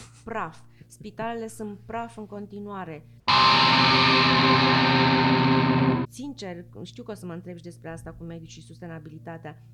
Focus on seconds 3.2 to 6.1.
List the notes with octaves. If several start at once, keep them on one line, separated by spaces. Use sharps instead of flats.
E2 C3